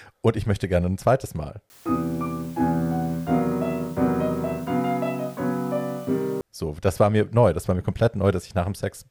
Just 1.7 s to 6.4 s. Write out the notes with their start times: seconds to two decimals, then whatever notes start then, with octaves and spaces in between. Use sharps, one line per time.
1.86 E2 C3 E3 D#6
2.21 D6
2.56 E2 C3 E3 G#5
2.91 F#5
3.26 E2 C3 D#3 F#3 B3 F5
3.61 E5
3.96 E2 C3 D#3 F#3 B3 D5
4.20 D#5
4.44 E5
4.67 C#3 F#3 B3 F5
4.84 F5
5.02 E5
5.19 D#5
5.37 C#3 F#3 B3 C#5
5.72 D5
6.07 C3 D#3 G3